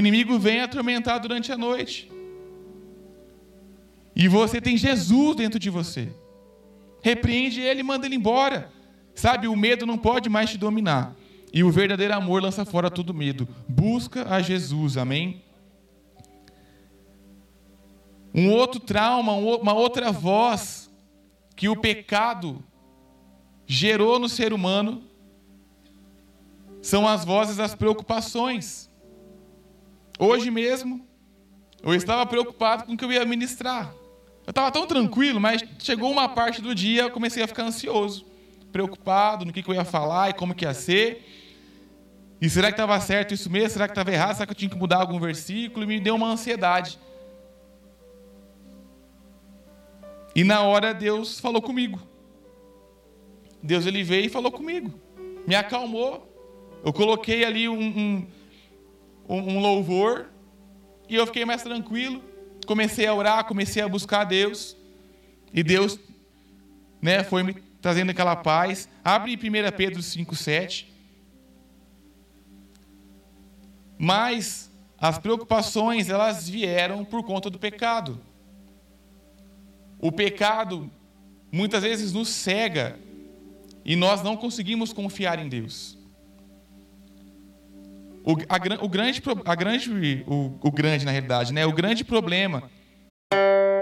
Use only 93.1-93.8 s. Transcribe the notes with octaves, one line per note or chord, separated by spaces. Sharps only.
G3